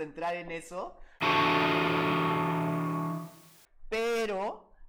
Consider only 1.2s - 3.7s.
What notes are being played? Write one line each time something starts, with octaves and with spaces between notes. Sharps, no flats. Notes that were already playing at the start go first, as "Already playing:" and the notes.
E3 D4 F#4 A4 C5